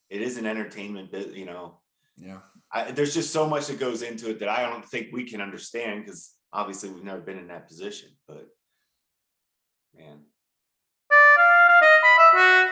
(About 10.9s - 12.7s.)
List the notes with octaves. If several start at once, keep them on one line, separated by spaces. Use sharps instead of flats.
D5
F5
F5
D#5
B5
E5
F#4